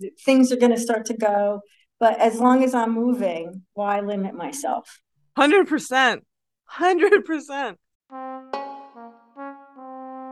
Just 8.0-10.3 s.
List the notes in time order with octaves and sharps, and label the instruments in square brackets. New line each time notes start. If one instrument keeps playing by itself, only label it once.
[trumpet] C4
[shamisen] C#4
[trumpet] A#3
C#4
C4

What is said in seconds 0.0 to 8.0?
things are going to start to go. But as long as I'm moving, why limit myself? 100%. 100%.